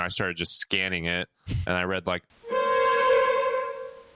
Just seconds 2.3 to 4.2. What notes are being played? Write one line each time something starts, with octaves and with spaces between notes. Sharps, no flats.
A#4 C5 C#5